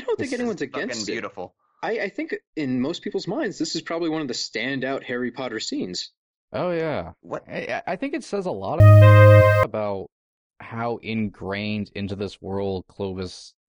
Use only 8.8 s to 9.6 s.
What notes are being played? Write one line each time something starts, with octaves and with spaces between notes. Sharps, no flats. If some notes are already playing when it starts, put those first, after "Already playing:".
Already playing: G#2 D#5
C5